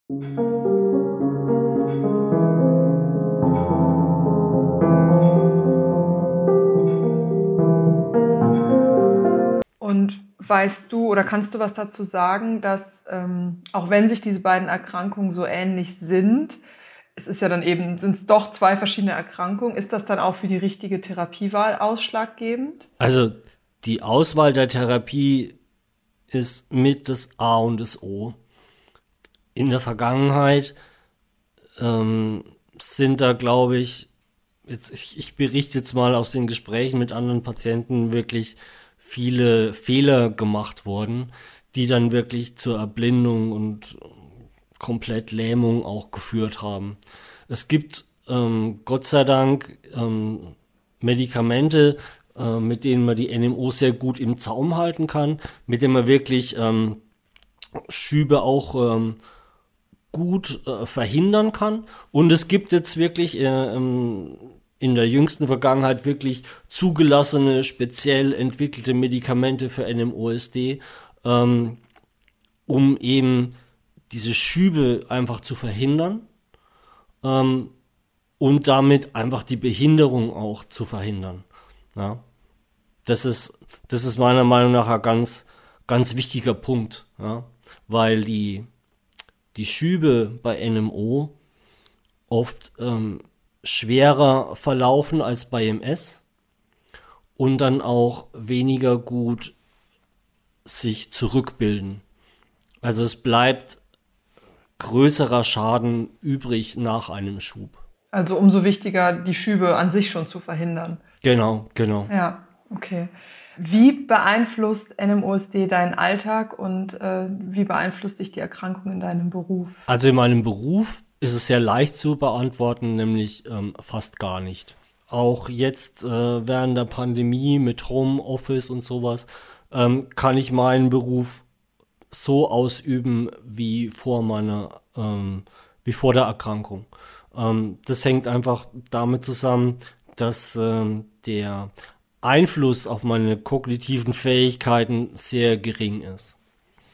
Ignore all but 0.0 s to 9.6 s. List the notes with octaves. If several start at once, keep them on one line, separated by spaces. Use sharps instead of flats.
C#3
A#3
G3
C#4
C#3
A#3
C#3
G#3
E3
C4
C#3
G#3
F2
E3
C#3
G#3
F2
E3
F3
G4
C4
F3
F3
G4
E3
A#3
G3
E3
E3
A#3
A#2
C4
G3
F4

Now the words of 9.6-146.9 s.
Und weißt du oder kannst du was dazu sagen, dass ähm, auch wenn sich diese beiden Erkrankungen so ähnlich sind, es ist ja dann eben, sind es doch zwei verschiedene Erkrankungen, ist das dann auch für die richtige Therapiewahl ausschlaggebend? Also die Auswahl der Therapie ist mit das A und das O. In der Vergangenheit ähm, sind da, glaube ich, jetzt, ich, ich berichte jetzt mal aus den Gesprächen mit anderen Patienten wirklich viele Fehler gemacht worden, die dann wirklich zur Erblindung und komplett Lähmung auch geführt haben. Es gibt ähm, Gott sei Dank ähm, Medikamente, äh, mit denen man die NMO sehr gut im Zaum halten kann, mit denen man wirklich ähm, Schübe auch ähm, gut äh, verhindern kann. Und es gibt jetzt wirklich äh, ähm, in der jüngsten Vergangenheit wirklich zugelassene, speziell entwickelte Medikamente für NMOSD, ähm, um eben diese Schübe einfach zu verhindern ähm, und damit einfach die Behinderung auch zu verhindern. Ja. Das ist, das ist meiner Meinung nach ein ganz, ganz wichtiger Punkt, ja, weil die, die Schübe bei NMO oft ähm, schwerer verlaufen als bei MS und dann auch weniger gut sich zurückbilden. Also es bleibt größerer Schaden übrig nach einem Schub. Also umso wichtiger, die Schübe an sich schon zu verhindern. Genau, genau. Ja, okay. Wie beeinflusst NMOSD deinen Alltag und äh, wie beeinflusst dich die Erkrankung in deinem Beruf? Also in meinem Beruf ist es sehr leicht zu beantworten, nämlich ähm, fast gar nicht. Auch jetzt äh, während der Pandemie mit Homeoffice und sowas ähm, kann ich meinen Beruf so ausüben wie vor meiner, ähm, wie vor der Erkrankung. Ähm, das hängt einfach damit zusammen, dass ähm, der Einfluss auf meine kognitiven Fähigkeiten sehr gering ist.